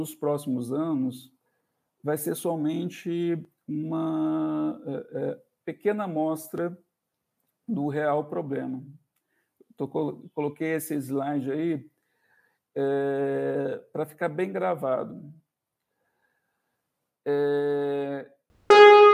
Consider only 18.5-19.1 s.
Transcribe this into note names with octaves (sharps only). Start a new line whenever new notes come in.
G#4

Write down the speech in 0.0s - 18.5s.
nos próximos anos, vai ser somente uma é, é, pequena amostra do real problema. Tô, coloquei esse slide aí é, para ficar bem gravado. É,